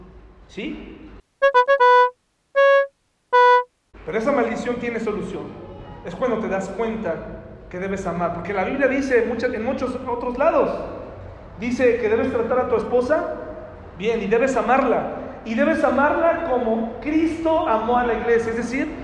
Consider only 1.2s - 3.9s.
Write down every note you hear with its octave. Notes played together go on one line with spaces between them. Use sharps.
C#5
B4
C#5
B4
C#5
B4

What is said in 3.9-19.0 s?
Pero esa maldición tiene solución. Es cuando te das cuenta que debes amar. Porque la Biblia dice en muchos, otros lados, dice que debes tratar a tu esposa bien y debes amarla. Y debes amarla como Cristo amó a la iglesia, es decir,